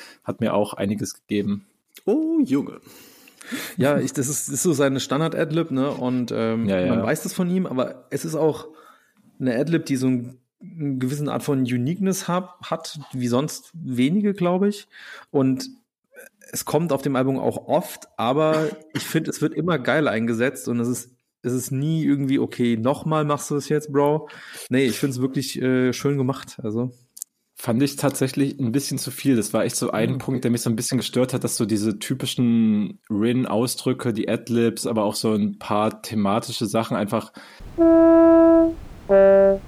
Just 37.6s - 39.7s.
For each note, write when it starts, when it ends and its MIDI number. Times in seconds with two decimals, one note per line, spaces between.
37.80 38.68 64
39.11 39.51 55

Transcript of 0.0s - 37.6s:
Hat mir auch einiges gegeben. Oh, Junge. Ja, ich, das, ist, ist so seine Standard-Adlib, ne? Und ähm, ja, ja. man weiß das von ihm, aber es ist auch eine Adlib, die so ein, eine gewisse Art von Uniqueness hab, hat, wie sonst wenige, glaube ich. Und es kommt auf dem Album auch oft, aber ich finde, es wird immer geil eingesetzt und es ist es ist nie irgendwie, okay, nochmal machst du das jetzt, Bro. Nee, ich finde es wirklich äh, schön gemacht. Also. Fand ich tatsächlich ein bisschen zu viel. Das war echt so ein mhm. Punkt, der mich so ein bisschen gestört hat, dass so diese typischen Rin-Ausdrücke, die Adlibs, aber auch so ein paar thematische Sachen einfach